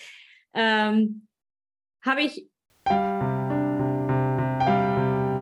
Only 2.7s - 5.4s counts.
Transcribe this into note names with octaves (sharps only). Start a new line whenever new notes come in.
G5
G3 F5
C3
D4
C3
C3
C3
G5
G3 F5
C3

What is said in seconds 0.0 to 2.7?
ähm, habe ich